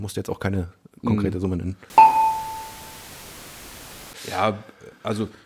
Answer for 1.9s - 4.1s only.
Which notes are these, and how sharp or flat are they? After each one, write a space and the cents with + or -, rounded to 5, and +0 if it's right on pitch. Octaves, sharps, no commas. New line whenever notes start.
A5 +5